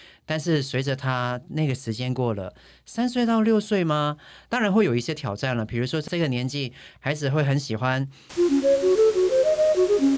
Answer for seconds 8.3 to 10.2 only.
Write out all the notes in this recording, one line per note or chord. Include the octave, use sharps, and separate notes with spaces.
F4
C#4
C#5
F#4
A4
F#4
C5
D#5
D#5
F#4
G#4
C#4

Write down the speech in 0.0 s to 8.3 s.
但是随着他那个时间过了，三岁到六岁吗？当然会有一些挑战了。比如说这个年纪，孩子会很喜欢，